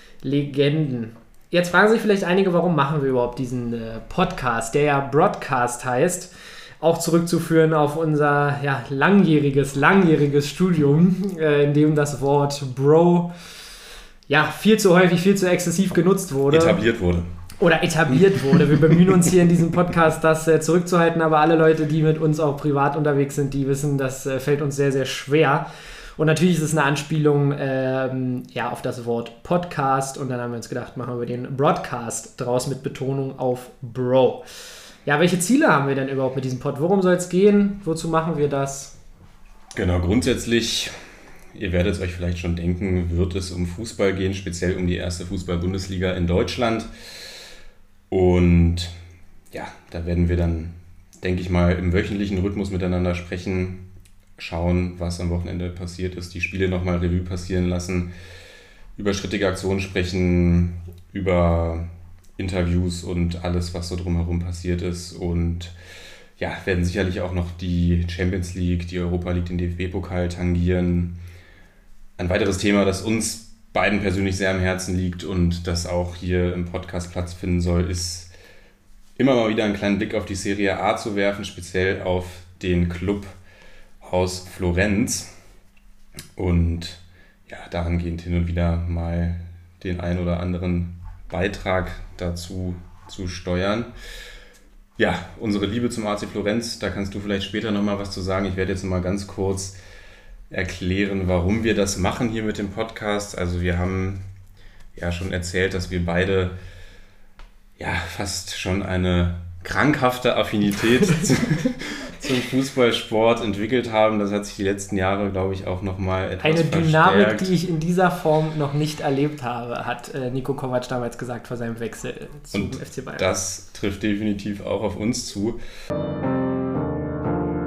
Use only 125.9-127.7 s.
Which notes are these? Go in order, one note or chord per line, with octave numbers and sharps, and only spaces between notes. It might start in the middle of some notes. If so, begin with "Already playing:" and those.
Already playing: G1 F2 D#3 D5
F2 C3 G3 C4
F1 D#2 D3
F1 D#2 D3 F3